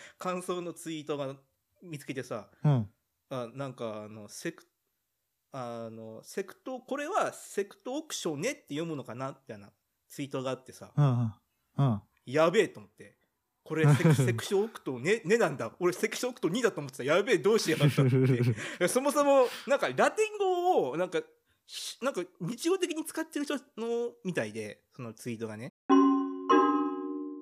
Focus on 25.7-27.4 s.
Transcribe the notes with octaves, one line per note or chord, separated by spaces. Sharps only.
C#4 F#4 C6
D4 F#4 A#4 C6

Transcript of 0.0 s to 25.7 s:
感想のツイートが見つけてさ、うん。あなんか、あの、セク、あの、セクト、これはセクトオクションねって読むのかなみたいなツイートがあってさ、うん。うん。うん。やべえと思って。これセク、 セクションオクトね、ねなんだ。俺セクションオクト2だと思ってた。やべえ、どうしようと思って。そもそも、なんか、ラテン語を、なんか、しなんか、日常的に使ってる人の、みたいで、そのツイートがね。